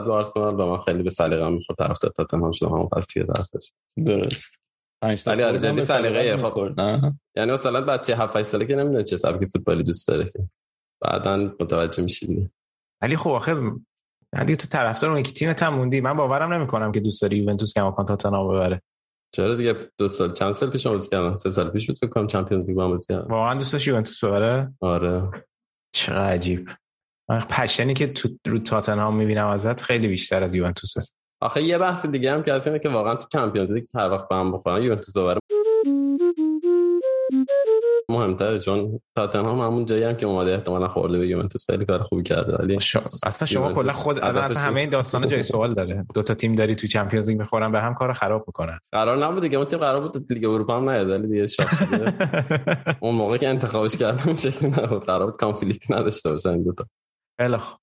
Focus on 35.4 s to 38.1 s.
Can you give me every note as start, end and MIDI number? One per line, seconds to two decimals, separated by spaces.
35.50 35.62 68
35.64 35.81 69
35.85 36.19 61
36.19 36.30 65
36.37 36.57 63
36.62 37.00 65
37.02 37.28 72
37.31 37.42 60
37.48 37.64 73
37.66 37.79 69
37.82 37.98 70